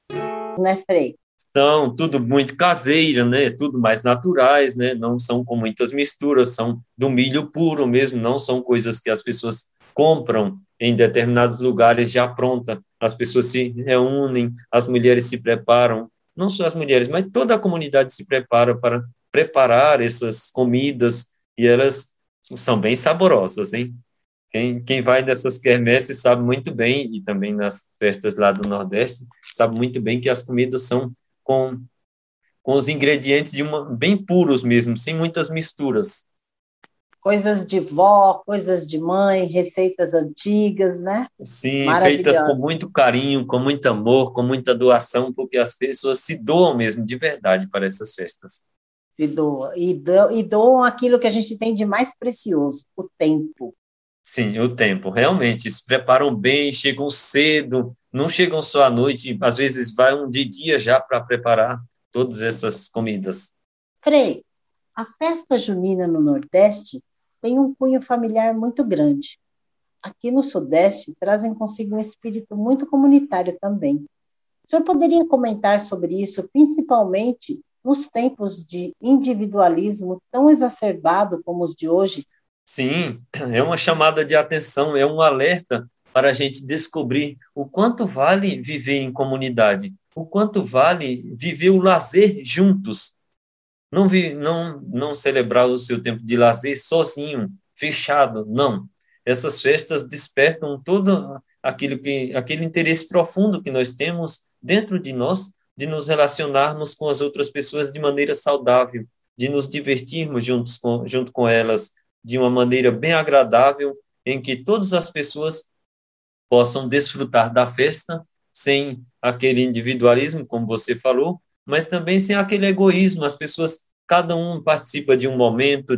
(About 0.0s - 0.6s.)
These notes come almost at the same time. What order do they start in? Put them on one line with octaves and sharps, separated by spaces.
G#4 F#4 A3